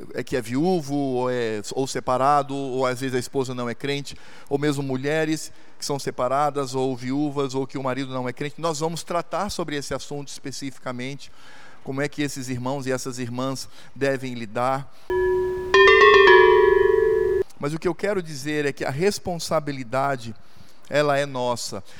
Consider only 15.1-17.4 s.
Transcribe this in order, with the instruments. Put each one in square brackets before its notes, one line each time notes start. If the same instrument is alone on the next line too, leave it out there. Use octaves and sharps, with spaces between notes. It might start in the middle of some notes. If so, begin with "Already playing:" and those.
Already playing: [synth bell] F#4
G4
A4
G#4
G4
F#4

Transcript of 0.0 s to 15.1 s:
é, que é viúvo ou, é, ou separado, ou às vezes a esposa não é crente, ou mesmo mulheres que são separadas ou viúvas, ou que o marido não é crente. Nós vamos tratar sobre esse assunto especificamente como é que esses irmãos e essas irmãs devem lidar.